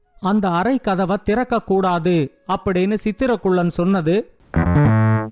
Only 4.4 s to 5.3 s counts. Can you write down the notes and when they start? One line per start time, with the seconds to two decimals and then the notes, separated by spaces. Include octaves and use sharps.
4.56 E2
4.66 F2
4.75 D3
4.85 A2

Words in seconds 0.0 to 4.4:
அந்த அறை கதவை திறக்க கூடாது அப்படின்னு சித்திரக்குள்ளன் சொன்னது